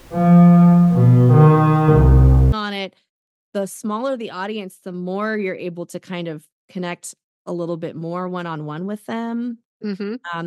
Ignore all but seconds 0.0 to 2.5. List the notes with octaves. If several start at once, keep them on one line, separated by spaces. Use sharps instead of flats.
F3
B2
D#3
C2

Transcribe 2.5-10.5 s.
on it, the smaller the audience, the more you're able to kind of connect a little bit more one on one with them. Mm-hmm. Um,